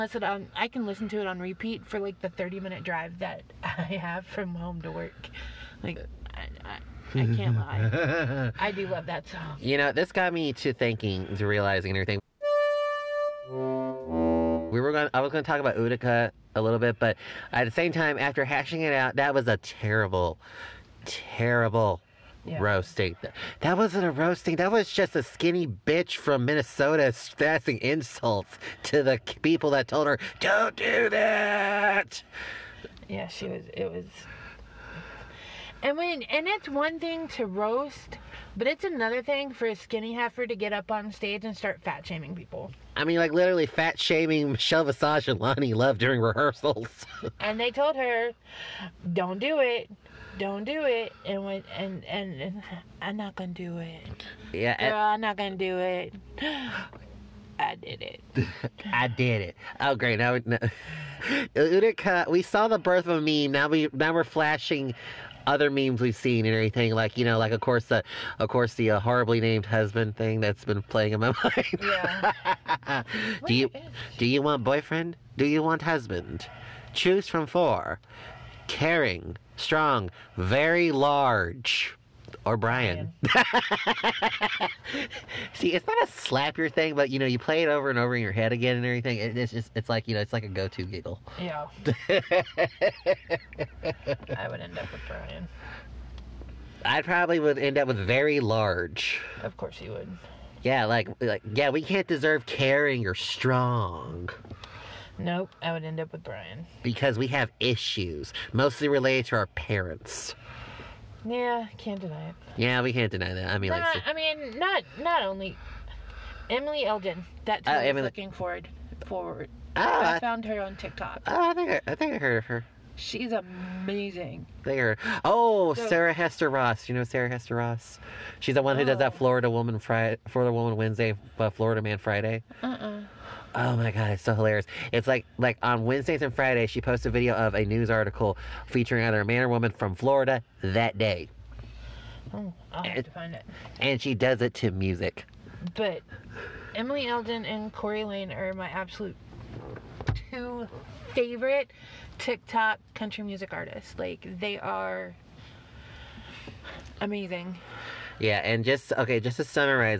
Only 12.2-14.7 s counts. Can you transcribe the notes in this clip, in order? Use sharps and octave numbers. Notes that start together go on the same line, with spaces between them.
D5
C3
E2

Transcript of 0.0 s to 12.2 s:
listen on I can listen to it on repeat for like the 30 minute drive that I have from home to work. Like I, I, I can't lie. I do love that song. You know, this got me to thinking, to realizing and everything.